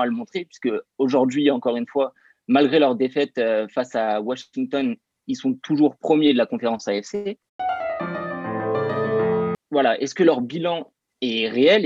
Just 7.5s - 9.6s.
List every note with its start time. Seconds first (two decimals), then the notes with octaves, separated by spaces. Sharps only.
7.59 F#5
7.69 F5
7.80 E5
7.90 D#5
8.00 F3 D5
8.15 F3 D#5
8.30 C4 D5
8.44 A2 C5
8.60 A3 C5
8.74 C#3 D5
8.89 A3 D#5
9.04 A3
9.19 F2